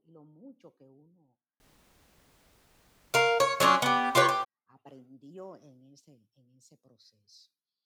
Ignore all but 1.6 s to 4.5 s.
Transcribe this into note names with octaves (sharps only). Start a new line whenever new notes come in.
A#4 F5
C#5
F#3 C#4 D4 F4
B3 G4
F4 G4 B4 C#5
G4